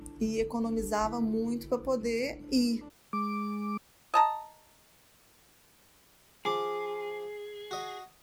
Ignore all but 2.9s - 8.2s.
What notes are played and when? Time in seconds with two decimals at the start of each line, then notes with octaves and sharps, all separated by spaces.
3.13 G#3 D6
4.14 D#5 A5 A#5
6.45 F3 G#4 D6
7.71 F#4 D#5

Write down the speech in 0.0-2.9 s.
e economizava muito para poder ir.